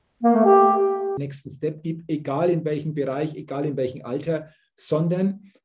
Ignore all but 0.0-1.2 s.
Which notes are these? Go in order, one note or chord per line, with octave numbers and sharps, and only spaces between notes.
A#3
A3
G4